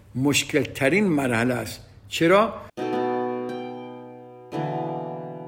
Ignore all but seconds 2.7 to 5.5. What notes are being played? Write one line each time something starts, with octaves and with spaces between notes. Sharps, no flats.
B2 D#4 F#4 A4
B3 F#4
G5
B2 D3 E3 A#3